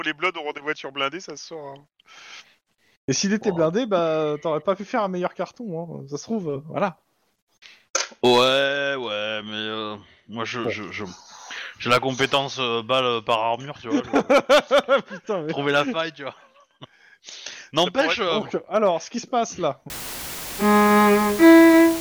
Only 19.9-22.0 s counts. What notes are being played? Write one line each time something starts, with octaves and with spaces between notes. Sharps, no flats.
G#3
E4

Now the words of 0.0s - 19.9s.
où les Bloods auront des voitures blindées, ça se sort. hein. Et s'il était Oh. blindé, bah t'aurais pas pu faire un meilleur carton. Hein. Ça se trouve, euh, voilà. Ouais, ouais, mais euh, moi, je, je, je- j'ai la compétence euh, balle par armure, tu vois. je- Putain, mais- trouver la faille, tu vois. N'empêche, euh, Donc, alors, ce qui se passe là.